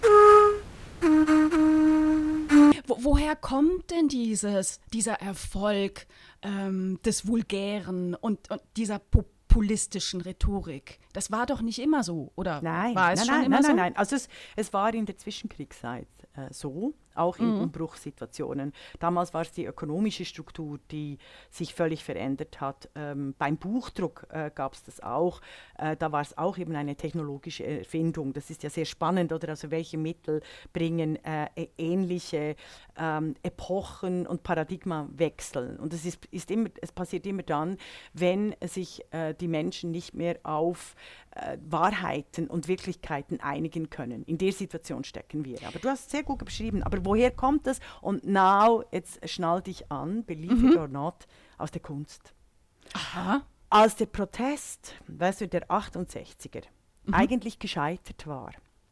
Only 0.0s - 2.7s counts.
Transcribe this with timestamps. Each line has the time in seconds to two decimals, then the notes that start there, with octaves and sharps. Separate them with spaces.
0.03 A#4
0.07 G#4
1.02 F4
1.07 D#4
1.27 D#4
1.51 F4
1.55 D#4
2.50 D4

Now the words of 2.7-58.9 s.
Wo, woher kommt denn dieses, dieser Erfolg ähm, des Vulgären und, und dieser Pop populistischen Rhetorik. Das war doch nicht immer so, oder? Nein, war es nein, schon nein, immer nein, so? nein, nein. Also es, es war in der Zwischenkriegszeit äh, so, auch in mhm. Umbruchssituationen. Damals war es die ökonomische Struktur, die sich völlig verändert hat. Ähm, beim Buchdruck äh, gab es das auch. Äh, da war es auch eben eine technologische Erfindung. Das ist ja sehr spannend, oder? Also welche Mittel bringen äh, ähnliche ähm, Epochen und Paradigmawechsel? Und es, ist, ist immer, es passiert immer dann, wenn sich äh, die Menschen nicht mehr auf äh, Wahrheiten und Wirklichkeiten einigen können. In der Situation stecken wir. Aber du hast es sehr gut beschrieben. Aber woher kommt das? Und now, jetzt schnall dich an, believe mhm. it or not, aus der Kunst. Aha. Als der Protest, weißt du, der 68er, mhm. eigentlich gescheitert war,